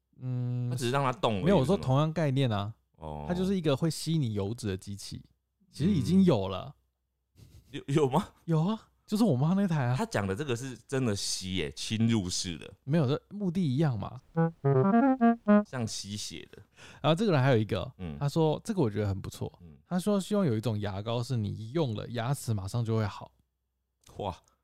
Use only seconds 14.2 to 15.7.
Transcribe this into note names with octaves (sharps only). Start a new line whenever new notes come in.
E3
C#3
C3
G3
A#3
C#4
C4
A#3
G#3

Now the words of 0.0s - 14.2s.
嗯它，只是让它动。没有，我说同样概念啊，哦，它就是一个会吸你油脂的机器，其实已经有了，有有吗？有啊，就是我妈那台啊，他讲的这个是真的吸耶，侵入式的，没有，这目的一样嘛。